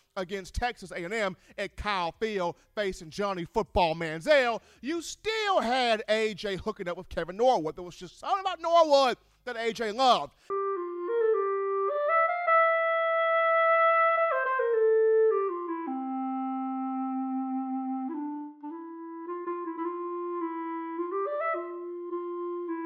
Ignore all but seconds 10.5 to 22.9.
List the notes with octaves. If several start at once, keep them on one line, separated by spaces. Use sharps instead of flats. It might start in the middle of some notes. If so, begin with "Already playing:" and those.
Already playing: G4
F4
A#4
A4
G4
D5
E5
F5
E5
E5
C5
C5
A#4
A4
G4
F4
E4
C4
E4
D4
D4
E4
F4
F4
E4
E4
F4
E4
F4
G4
D5
E5
F4
F4
E4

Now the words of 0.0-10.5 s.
against Texas A&M at Kyle Field facing Johnny Football Manziel, you still had AJ hooking up with Kevin Norwood. There was just something about Norwood that AJ loved.